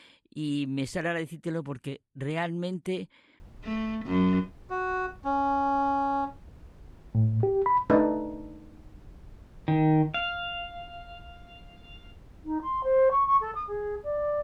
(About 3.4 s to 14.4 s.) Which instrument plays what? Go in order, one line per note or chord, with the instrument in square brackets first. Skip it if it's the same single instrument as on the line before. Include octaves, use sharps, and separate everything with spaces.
[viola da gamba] A3
F#2
[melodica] F#4
C#4
[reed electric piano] A2
G4
B5
[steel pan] A3 D4 D#4 A4 B4
[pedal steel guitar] D#3
F5
[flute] D#4
C6
C5
C#6
C#6
A4
D#6
G#4
D5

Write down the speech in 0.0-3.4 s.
y me sale a decírtelo porque realmente